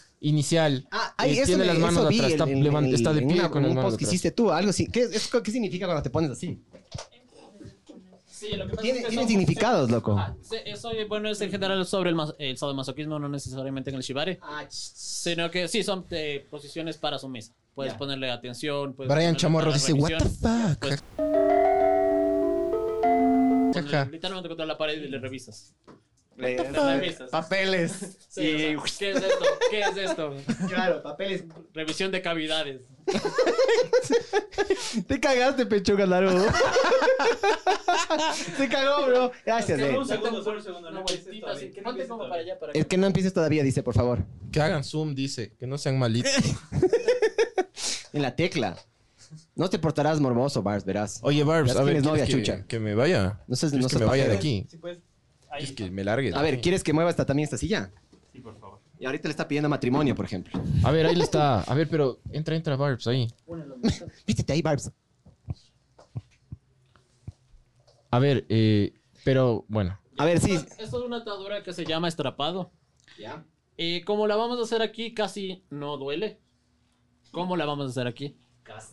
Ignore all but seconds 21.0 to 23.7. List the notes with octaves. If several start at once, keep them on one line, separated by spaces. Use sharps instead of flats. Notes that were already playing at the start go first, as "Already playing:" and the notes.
D4 D#5
G4 E5
G4 F5
G4 F#5
D4 E5
G4
D4
G4
F4
F4
A4
A4
C4 F5
C4
C4
A4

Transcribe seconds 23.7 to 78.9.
Ponerle literalmente contra la pared y le revisas. Le- Le revisas. Papeles. Sí, o sea, ¿Qué es esto? ¿Qué es esto? Claro, papeles. Revisión de cavidades. Te cagaste, pechuga, Laro. Se cagó, bro. Gracias, eh. Un segundo, solo un segundo. No vueltita. Que no Ponte empieces como para todavía. allá para Es que no empieces todavía, dice, por favor. Que hagan zoom, dice. Que no sean malitos. En la tecla. No te portarás morboso, Bars, verás. Oye, Barbs, a ver, tienes novia, ¿quieres que, chucha. que me vaya? No ¿Quieres no que me vaya de aquí? Sí, pues. Ahí. Es que me largue. de A ver. ¿quieres que mueva esta, también esta silla? Sí, por favor. Y ahorita le está pidiendo matrimonio, por ejemplo. A ver, ahí le está. A ver, pero entra, entra, Barbs, ahí. Vístete ahí, Barbs. A ver, eh, pero bueno. A ver, sí. Esto es una atadura que se llama estrapado. Ya. Y como la vamos a hacer aquí, casi no duele. ¿Cómo la vamos a hacer aquí?